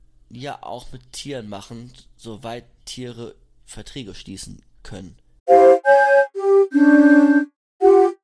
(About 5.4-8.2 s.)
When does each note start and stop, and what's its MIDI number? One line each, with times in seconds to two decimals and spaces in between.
5.48 5.72 64
5.48 5.72 67
5.48 5.72 72
5.48 5.72 77
5.86 6.20 73
5.86 6.20 80
5.86 6.20 91
6.35 6.61 67
6.73 7.38 61
6.73 7.38 62
6.73 7.38 91
7.81 8.06 65
7.81 8.06 67
7.81 8.06 78